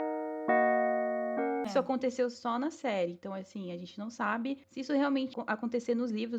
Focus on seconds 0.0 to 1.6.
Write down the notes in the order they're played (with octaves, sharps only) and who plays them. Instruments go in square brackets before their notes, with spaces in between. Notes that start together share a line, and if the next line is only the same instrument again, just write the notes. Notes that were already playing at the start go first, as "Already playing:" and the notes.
Already playing: [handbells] D#4 A#4 D#5 F#5
A#3 F#4 D#5 F#5
C#4 A#4 F#5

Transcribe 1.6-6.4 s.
isso aconteceu só na série. Então, assim, a gente não sabe se isso realmente acontecer nos livros,